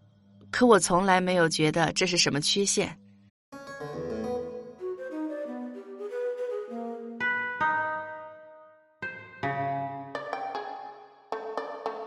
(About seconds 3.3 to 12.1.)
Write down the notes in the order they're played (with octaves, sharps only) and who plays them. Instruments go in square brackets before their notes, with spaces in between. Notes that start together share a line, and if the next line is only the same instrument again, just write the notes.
[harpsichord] C#4
C#5
D3
E2
A2
B3
[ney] F#4
C5
D#4
D5
B3
G4
G#4
B4
B4
G#4
A#3
[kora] B4
D#4
C5
C#3
[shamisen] D5
G5
G#4
A3
D5
A3